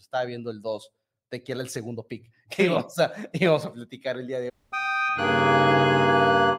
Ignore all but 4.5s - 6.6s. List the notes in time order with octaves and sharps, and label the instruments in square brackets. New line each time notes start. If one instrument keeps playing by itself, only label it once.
[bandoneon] G5 D#6
[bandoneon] G2 A#3 F#6 [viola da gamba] C#3 D#4 G#4